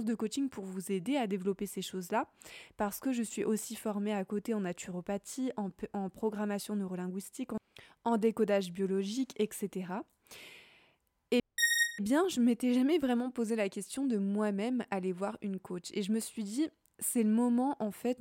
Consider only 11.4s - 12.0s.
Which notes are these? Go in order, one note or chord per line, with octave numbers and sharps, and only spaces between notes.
A#6